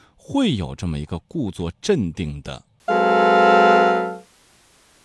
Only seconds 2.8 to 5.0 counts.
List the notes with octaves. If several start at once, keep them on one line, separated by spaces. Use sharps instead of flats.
F#3 G#3 C4 A4 B4 F5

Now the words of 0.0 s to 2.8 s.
会有这么一个故作镇定的